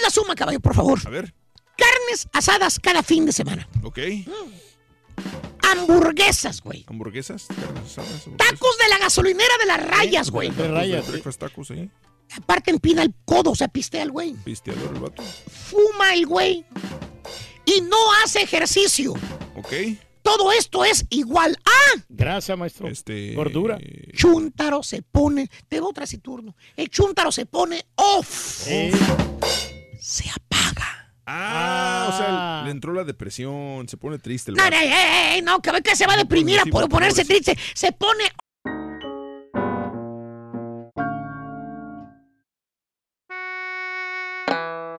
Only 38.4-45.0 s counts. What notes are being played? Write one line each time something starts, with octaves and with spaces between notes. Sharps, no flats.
D2 D#4 A#6
C#4 G#4 F#7
F#1 C#2 A#2 G3 B3 F4
A#2
A#2
A1 D3 F5 C#6 F6 G6
F#4
D#3 E3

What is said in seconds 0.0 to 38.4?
la suma, caballo, por favor. A ver. Carnes asadas cada fin de semana. Ok. Hamburguesas, güey. Hamburguesas, carnes asadas, hamburguesas. Tacos de la gasolinera de las rayas, güey. De rayas. breakfast tacos ahí. Aparte empina el codo, o sea, pistea el güey. Pisteador el vato. Fuma el güey. Y no hace ejercicio. Ok. Todo esto es igual a Grasa, maestro. Este. Gordura. Chuntaro se pone. Tengo otra si turno. El Chuntaro se pone off. Eh, Se apaga. Ah, o sea, Ah. le entró la depresión, se pone triste el No, no, eh, eh, no, que que se va a deprimir a por ponerse triste. Se pone